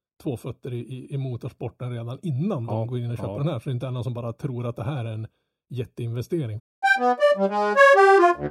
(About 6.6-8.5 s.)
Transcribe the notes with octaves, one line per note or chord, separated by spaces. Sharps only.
G5
B3
D5
G3
G#3
C#5
G4
F4
D2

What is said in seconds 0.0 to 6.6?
två fötter i, i, motorsporten redan innan Ja, de går in och köper ja. den här. Så det är inte någon som bara tror att det här är en jätteinvestering.